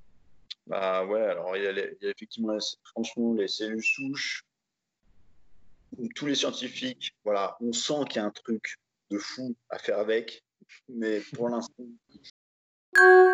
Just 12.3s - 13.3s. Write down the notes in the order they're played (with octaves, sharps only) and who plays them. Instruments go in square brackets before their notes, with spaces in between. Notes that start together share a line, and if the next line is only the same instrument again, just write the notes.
[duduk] F#4 [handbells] G6 G#6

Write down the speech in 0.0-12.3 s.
Bah ouais, alors il y, a effectivement, franchement, les cellules souches. Tous les scientifiques, voilà, on sent qu'il y a un truc de fou à faire avec mais pour l'instant,